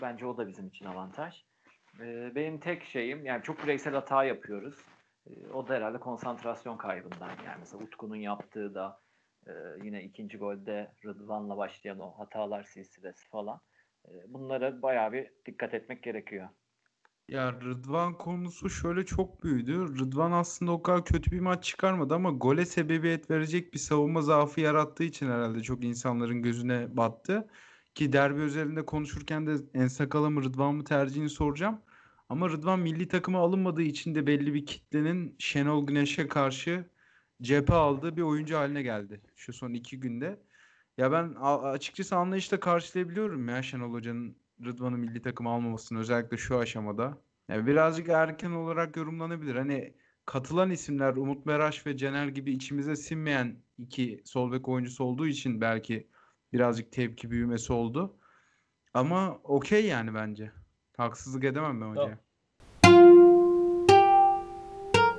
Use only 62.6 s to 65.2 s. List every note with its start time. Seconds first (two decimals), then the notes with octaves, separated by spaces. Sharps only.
62.84 F4
63.89 G4
64.94 A#4